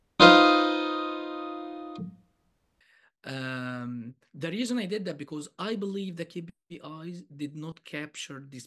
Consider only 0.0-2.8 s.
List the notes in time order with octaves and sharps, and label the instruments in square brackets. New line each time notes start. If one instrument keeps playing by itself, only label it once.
[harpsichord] D#4 F4 B4 C5 D#5 F5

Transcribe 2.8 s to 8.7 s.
Um, the reason I did that because I believe the KPIs did not capture these